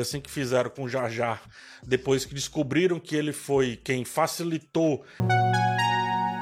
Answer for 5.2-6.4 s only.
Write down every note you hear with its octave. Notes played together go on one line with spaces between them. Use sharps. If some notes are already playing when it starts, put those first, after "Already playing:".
Already playing: A#2 F#3
F#5
G#5
A#5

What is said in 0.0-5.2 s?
assim que fizeram com Jar Jar, depois que descobriram que ele foi quem facilitou